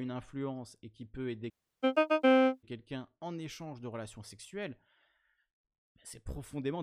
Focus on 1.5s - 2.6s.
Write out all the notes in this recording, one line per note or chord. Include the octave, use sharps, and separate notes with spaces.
C4
D#4
D#4
C4